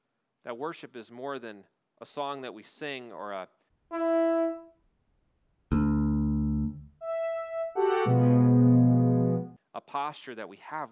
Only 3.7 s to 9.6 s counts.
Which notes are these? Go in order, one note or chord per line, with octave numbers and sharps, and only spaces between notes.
E4
D2
E5
F#4 G4 A4 F#5
B2 F3 G#3 B3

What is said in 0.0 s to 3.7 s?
That worship is more than a song that we sing or a,